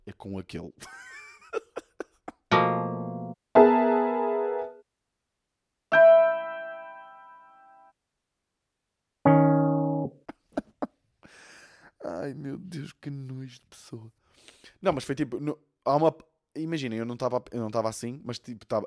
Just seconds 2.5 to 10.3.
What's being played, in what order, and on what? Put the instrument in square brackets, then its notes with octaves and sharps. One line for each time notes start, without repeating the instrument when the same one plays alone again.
[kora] B2 F3 A3 A#3
[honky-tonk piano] B3 G#4 A#4 B4 E5 A5
[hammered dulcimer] E5 G5 B5
[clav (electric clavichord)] D#3 C#4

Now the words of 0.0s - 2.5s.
É com aquele.